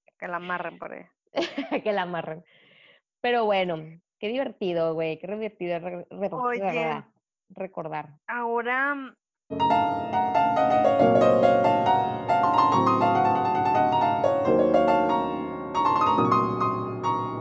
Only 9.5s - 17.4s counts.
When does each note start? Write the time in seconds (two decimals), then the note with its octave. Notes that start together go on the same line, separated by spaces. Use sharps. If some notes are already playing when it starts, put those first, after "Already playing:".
Already playing: F#2 C#3 A3 D#5
9.60 A#5
9.70 F5 A5
10.13 F#5 A#5
10.35 F5 A5
10.56 D#5 F#5
10.70 D#5 F#5
10.84 C#5 F5
10.99 C2 A#2 F#3 A#3 C#5 F5
11.15 C#5
11.21 C5 D#5
11.43 C#5 F5
11.64 F5 A5
11.86 F#5 A#5
12.29 F5 A5
12.43 A5 C6
12.53 A#5
12.57 A5 C6
12.72 A2 F#3 C4 A#5 C#6
12.86 C6 D#6
13.01 F5 A5
13.15 F#5
13.25 A5
13.35 F#5
13.45 A5
13.55 F#5
13.65 A5
13.74 D#5 F#5
13.92 A#5
14.01 F5 A5
14.24 C#5
14.45 D#2 D#3 F#3 A#3 C5
14.59 C#5
14.74 C#5 F5
14.88 F5 A5
15.09 A#5 C#6
15.75 A#5 C#6
15.85 A5 C6
15.95 A5 C6
16.01 D#6
16.06 A#5 C#6
16.17 C2 A#2 F#3 A#3 D#6
16.25 C#6
16.31 C6 D#6
16.60 C6 D#6
17.04 A#5 C#6